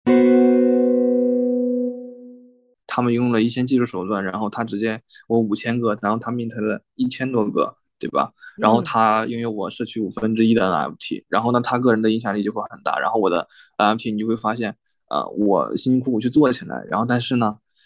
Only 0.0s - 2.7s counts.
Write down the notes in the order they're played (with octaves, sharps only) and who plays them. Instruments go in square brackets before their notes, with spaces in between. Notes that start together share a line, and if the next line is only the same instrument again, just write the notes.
[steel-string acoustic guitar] B3 F#4 B4 C5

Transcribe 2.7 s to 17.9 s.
他们用了一些技术手段，然后他直接我五千个，然后他 mint 了一千多个，对吧？然后他因为我社区五分之一的 NFT，然后呢，他个人的影响力就会很大。然后我的 NFT 你就会发现，啊、呃，我辛辛苦苦去做起来，然后但是呢，